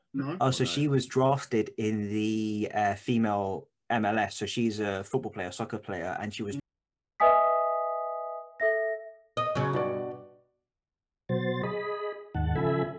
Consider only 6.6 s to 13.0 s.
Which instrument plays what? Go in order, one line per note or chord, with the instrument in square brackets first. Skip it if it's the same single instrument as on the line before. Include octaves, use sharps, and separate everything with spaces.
[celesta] B4 D#5 E5 G#5 D#6 B6
A4 E5 A#6
[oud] D#5
C#3 F#3
[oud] G2 [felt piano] B2 F#4 D5
[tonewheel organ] B2 F#3 C5 A6
G#4 D#5 B5
D#2 G#2 D#3 F#5 A5
C#3 F3 A4 E5 G#5 B5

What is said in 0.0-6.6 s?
No. Oh, so no. she was drafted in the uh, female MLS. So she's a football player, soccer player, and she was Mm.